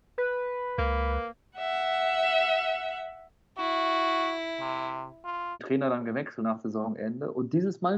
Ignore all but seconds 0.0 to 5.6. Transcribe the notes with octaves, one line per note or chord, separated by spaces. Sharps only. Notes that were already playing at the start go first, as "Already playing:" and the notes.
B4
C#2 A#3
E5 F#5
E4 F#4
C3
F4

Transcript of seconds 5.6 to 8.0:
Trainer dann gewechselt nach Saisonende und dieses Mal